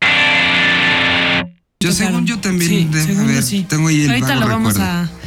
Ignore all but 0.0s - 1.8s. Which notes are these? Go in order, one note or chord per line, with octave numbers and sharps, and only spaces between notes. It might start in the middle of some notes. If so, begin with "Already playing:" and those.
F2 D4